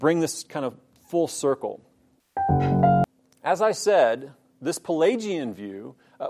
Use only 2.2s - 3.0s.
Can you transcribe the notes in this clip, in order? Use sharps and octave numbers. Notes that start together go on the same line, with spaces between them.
G5
F#1 F#5
F#2
F5